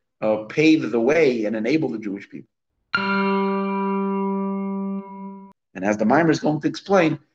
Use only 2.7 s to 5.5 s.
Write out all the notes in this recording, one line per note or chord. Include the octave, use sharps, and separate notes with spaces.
G3 F6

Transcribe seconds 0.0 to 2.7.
uh, pave the way and enable the Jewish people.